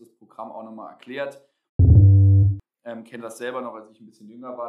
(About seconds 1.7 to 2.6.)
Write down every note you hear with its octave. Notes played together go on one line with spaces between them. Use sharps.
F2
E2
F#2
G2